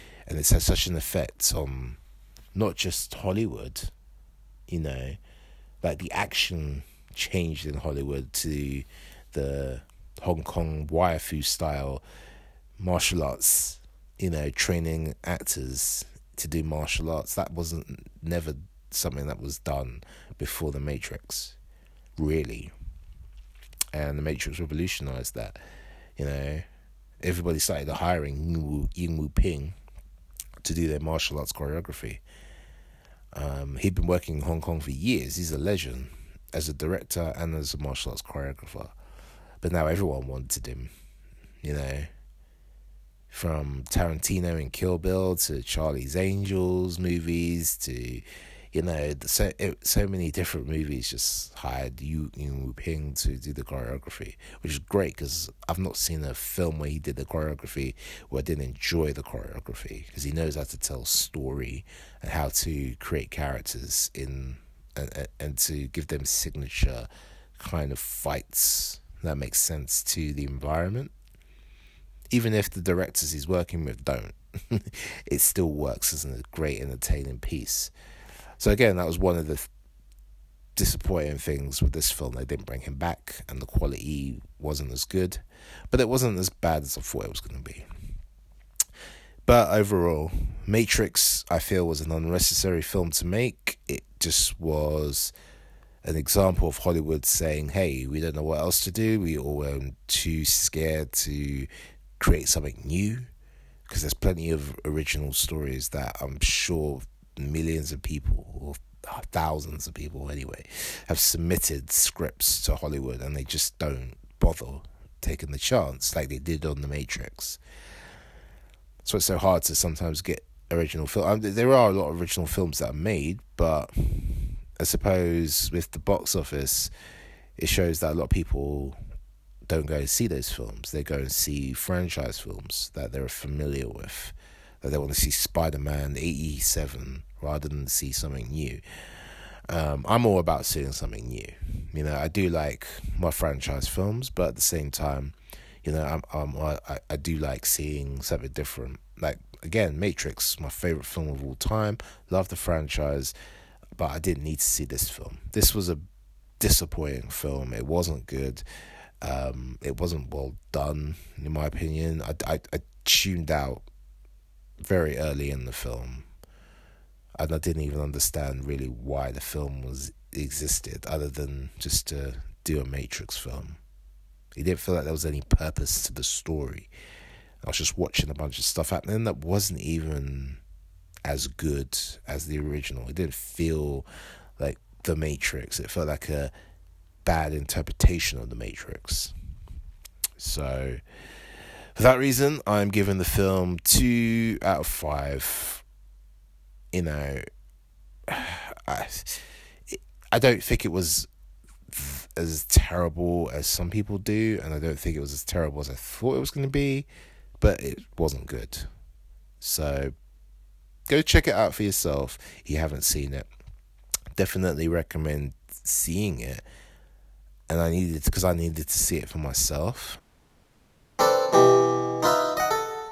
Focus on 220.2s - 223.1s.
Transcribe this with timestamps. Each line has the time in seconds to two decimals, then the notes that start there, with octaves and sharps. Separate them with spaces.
221.19 C4 D4 A4 B4
221.53 B2 E3 G4
222.23 D#4 F4 B4 E5
222.57 D#5 F#5
222.71 A4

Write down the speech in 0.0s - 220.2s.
and it's had such an effect on not just Hollywood, you know, like the action changed in Hollywood to the Hong Kong wire fu style martial arts, you know, training actors to do martial arts. That wasn't never something that was done before the Matrix, really. And the Matrix revolutionized that, you know. Everybody started hiring Yuen Woo-ping to do their martial arts choreography. Um, he'd been working in Hong Kong for years. He's a legend as a director and as a martial arts choreographer. But now everyone wanted him, you know, from Tarantino and Kill Bill to Charlie's Angels movies to you know, so eh, so many different movies just hired Yuen Woo-ping to do the choreography, which is great because I've not seen a film where he did the choreography where I didn't enjoy the choreography because he knows how to tell story and how to create characters in and and to give them signature kind of fights that make sense to the environment. Even if the directors he's working with don't, it still works as a great entertaining piece. So again, that was one of the disappointing things with this film. They didn't bring him back, and the quality wasn't as good, but it wasn't as bad as I thought it was going to be. But overall, Matrix, I feel, was an unnecessary film to make. It just was an example of Hollywood saying, hey, we don't know what else to do. We all were too scared to create something new. Because there's plenty of original stories that I'm sure millions of people, or thousands of people anyway, have submitted scripts to Hollywood and they just don't bother taking the chance like they did on The Matrix. So it's so hard to sometimes get original film. Um, I mean, there are a lot of original films that are made, but I suppose with the box office, it shows that a lot of people don't go and see those films. They go and see franchise films that they're familiar with that they want to see Spider Man 87 rather than see something new. Um, I'm all about seeing something new. You know, I do like my franchise films, but at the same time, you know, I'm, I'm I, I do like seeing something different. Like again, Matrix, my favorite film of all time. Love the franchise, but I didn't need to see this film. This was a disappointing film. It wasn't good. Um, it wasn't well done, in my opinion. I, I, I tuned out very early in the film, and I didn't even understand really why the film was existed, other than just to do a Matrix film. It didn't feel like there was any purpose to the story. I was just watching a bunch of stuff happening that wasn't even as good as the original. It didn't feel like The Matrix. It felt like a bad interpretation of The Matrix. So, for that reason, I'm giving the film two out of five. You know, I, I don't think it was as terrible as some people do, and I don't think it was as terrible as I thought it was going to be, but it wasn't good. So, go check it out for yourself if you haven't seen it. Definitely recommend seeing it. And I needed because I needed to see it for myself.